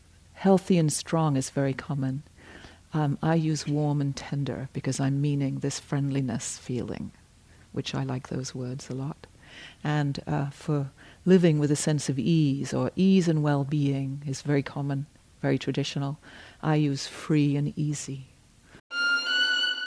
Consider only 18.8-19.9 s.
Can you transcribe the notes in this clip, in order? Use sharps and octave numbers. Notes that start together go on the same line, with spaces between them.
F6
F#6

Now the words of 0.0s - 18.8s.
healthy and strong is very common. Um, I use warm and tender because I'm meaning this friendliness feeling, which I like those words a lot. And uh, for living with a sense of ease or ease and well being is very common, very traditional. I use free and easy.